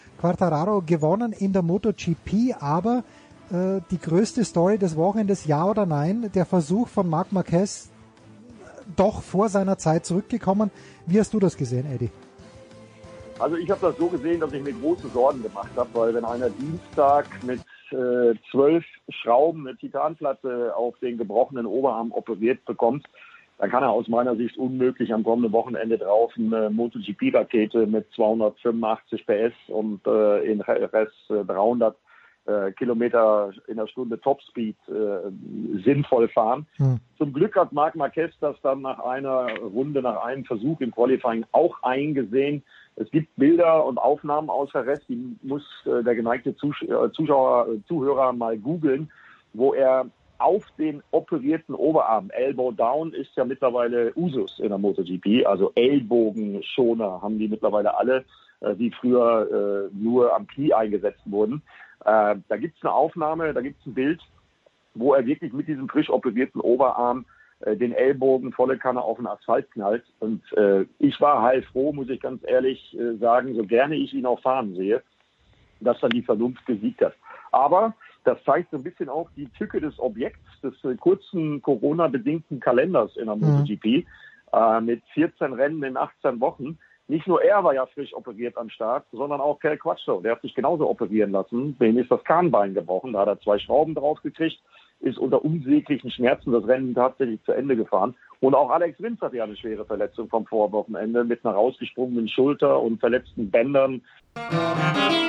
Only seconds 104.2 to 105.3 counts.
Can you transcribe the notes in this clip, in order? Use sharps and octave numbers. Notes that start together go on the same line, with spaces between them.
A#3
A#2 E3
C3 D#3 F3
G3 G#3 C#4
A#3 E4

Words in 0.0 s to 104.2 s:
Quartararo gewonnen in der MotoGP, aber äh, die größte Story des Wochenendes, ja oder nein, der Versuch von Marc Marquez doch vor seiner Zeit zurückgekommen. Wie hast du das gesehen, Eddie? Also ich habe das so gesehen, dass ich mir große Sorgen gemacht habe, weil wenn einer Dienstag mit äh, zwölf Schrauben eine Titanplatte auf den gebrochenen Oberarm operiert bekommt, dann kann er aus meiner Sicht unmöglich am kommenden Wochenende drauf eine MotoGP-Rakete mit 285 PS und äh, in Rest äh, 300 äh, Kilometer in der Stunde Topspeed äh, sinnvoll fahren. Hm. Zum Glück hat Marc Marquez das dann nach einer Runde, nach einem Versuch im Qualifying auch eingesehen. Es gibt Bilder und Aufnahmen aus Rest, die muss äh, der geneigte äh, Zuschauer, äh, Zuhörer mal googeln, wo er auf den operierten Oberarm, Elbow Down ist ja mittlerweile Usus in der MotoGP, also Ellbogenschoner haben die mittlerweile alle, äh, die früher äh, nur am Knie eingesetzt wurden. Äh, da gibt es eine Aufnahme, da gibt es ein Bild, wo er wirklich mit diesem frisch operierten Oberarm äh, den Ellbogen volle Kanne auf den Asphalt knallt. Und äh, ich war heilfroh, muss ich ganz ehrlich äh, sagen, so gerne ich ihn auch fahren sehe, dass dann die Vernunft gesiegt hat. Aber das zeigt so ein bisschen auch die Tücke des Objekts, des äh, kurzen Corona-bedingten Kalenders in der mhm. MotoGP äh, mit 14 Rennen in 18 Wochen. Nicht nur er war ja frisch operiert am Start, sondern auch Kel Quattro. Der hat sich genauso operieren lassen. Dem ist das Kahnbein gebrochen. Da hat er zwei Schrauben drauf gekriegt, ist unter unsäglichen Schmerzen das Rennen tatsächlich zu Ende gefahren. Und auch Alex Rins hatte ja eine schwere Verletzung vom Vorwochenende mit einer rausgesprungenen Schulter und verletzten Bändern